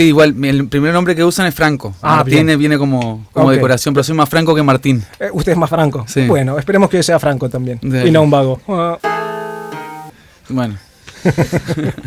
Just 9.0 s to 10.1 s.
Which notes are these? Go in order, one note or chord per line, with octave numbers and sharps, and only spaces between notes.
E3 A3 G#4
D#3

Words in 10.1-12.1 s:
Bueno.